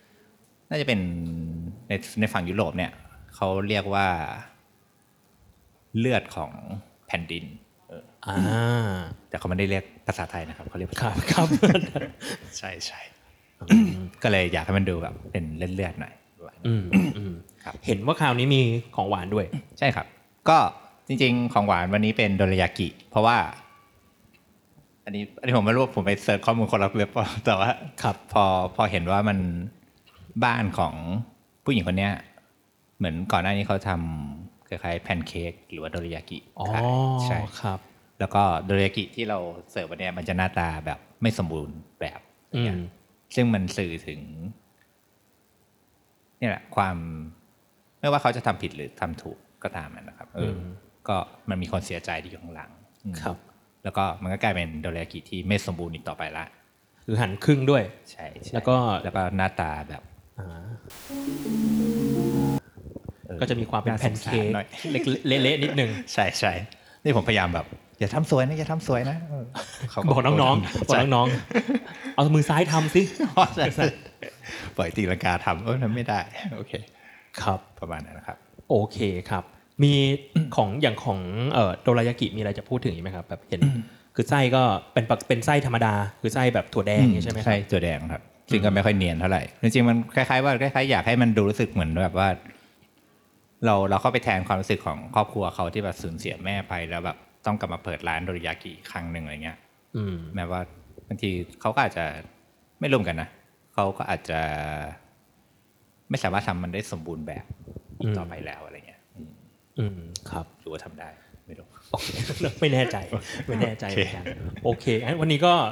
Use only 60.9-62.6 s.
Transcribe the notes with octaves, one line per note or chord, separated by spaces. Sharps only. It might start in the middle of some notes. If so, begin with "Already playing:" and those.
C#4
D3
A3
D2
A#3
C#3
F3
C#2